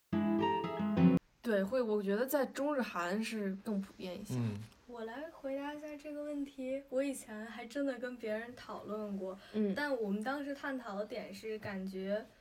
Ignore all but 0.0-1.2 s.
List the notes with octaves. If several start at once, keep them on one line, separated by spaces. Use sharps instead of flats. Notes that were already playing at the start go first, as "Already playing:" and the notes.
G#3 D4 E4
G4 A4 A#5
G#4 E5
G#3
D3 F3 F#3 C4 B4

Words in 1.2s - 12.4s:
对，会我觉得在中日韩是更普遍一些。嗯我来回答一下这个问题。我以前还真的跟别人讨论过，嗯但我们当时探讨的点是，感觉